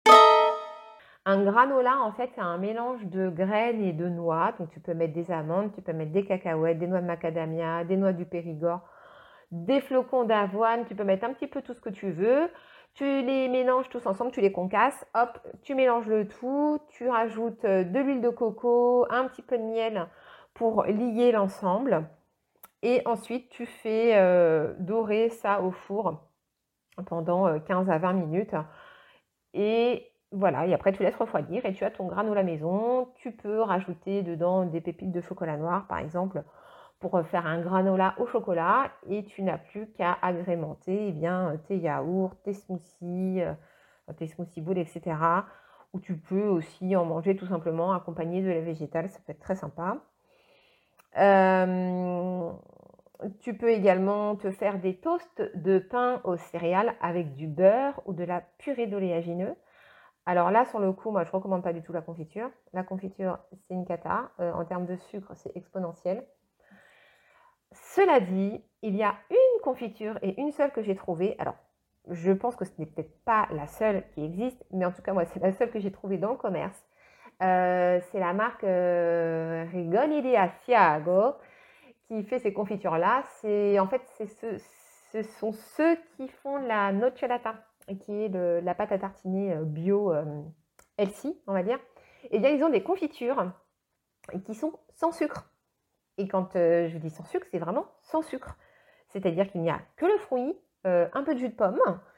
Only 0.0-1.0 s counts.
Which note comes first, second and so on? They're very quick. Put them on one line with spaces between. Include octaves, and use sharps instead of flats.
A4 D#5 E5 A#5